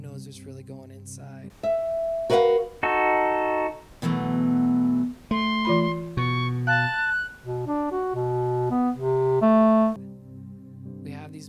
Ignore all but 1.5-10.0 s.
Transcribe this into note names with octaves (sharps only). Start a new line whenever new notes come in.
E5
F#4 A#4 B4 C#5 F5 F#5
D#4 F#4 A4
B2 E3 F#3 A3
A3 C6
E3 F4 B5
B2 C#6
F5 A5 F#6
B2
D4
F#4
B2
B3
C3
A3